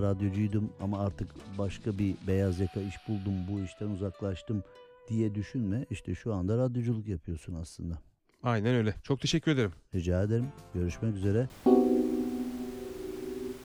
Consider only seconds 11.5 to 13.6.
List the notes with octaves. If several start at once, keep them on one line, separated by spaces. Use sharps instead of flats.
B3 C4 D#4 F#4 G4